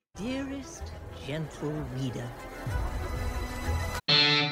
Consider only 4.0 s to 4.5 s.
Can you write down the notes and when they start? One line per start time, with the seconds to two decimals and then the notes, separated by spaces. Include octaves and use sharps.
4.09 D3